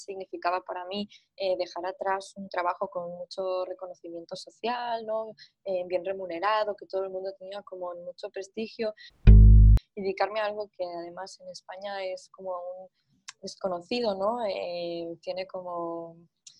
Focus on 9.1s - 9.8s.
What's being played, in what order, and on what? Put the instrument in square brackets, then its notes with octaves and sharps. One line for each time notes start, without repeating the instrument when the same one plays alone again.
[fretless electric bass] G#1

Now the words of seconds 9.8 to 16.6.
y dedicarme a algo que además en España es como un desconocido, ¿no? tiene como